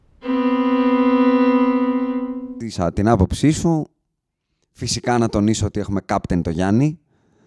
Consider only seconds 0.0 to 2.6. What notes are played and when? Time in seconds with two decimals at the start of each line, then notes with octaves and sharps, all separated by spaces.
0.23 B3 C4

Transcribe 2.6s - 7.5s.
την άποψή σου, φυσικά να τονίσω ότι έχουμε captain το Γιάννη,